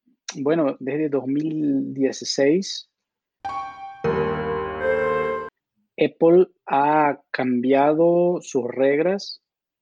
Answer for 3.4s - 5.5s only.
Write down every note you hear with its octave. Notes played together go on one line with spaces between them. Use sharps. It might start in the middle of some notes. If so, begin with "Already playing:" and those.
G5 C#6
G1 D#2 A#4
A4 C5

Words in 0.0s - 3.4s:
bueno, desde 2016